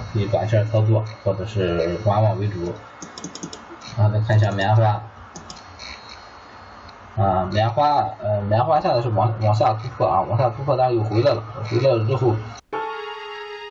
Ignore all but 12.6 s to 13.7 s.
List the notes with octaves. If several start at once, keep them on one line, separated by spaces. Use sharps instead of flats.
G#4 A4 G#5 A#5 C#6 F6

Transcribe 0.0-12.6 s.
以短线操作或者是观望为主。啊，再看一下棉花，啊，棉花，呃，棉花现在是往往下突破啊，往下突破，但是又回来了，回来了之后，